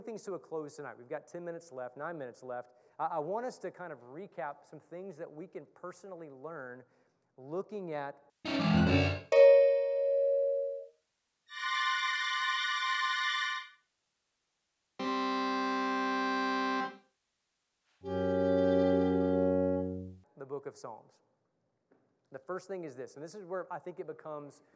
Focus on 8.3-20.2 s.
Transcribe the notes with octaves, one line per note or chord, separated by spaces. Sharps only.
C#4 D#4
E3 G#3 D6
F2 F#6
F#2 D3 C5 D5
A#4 C#5 D#5
C6 D6 F#6 A6 A#6
G3 C4
F#2 C#4 G4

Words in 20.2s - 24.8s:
the book of Psalms. The first thing is this, and this is where I think it becomes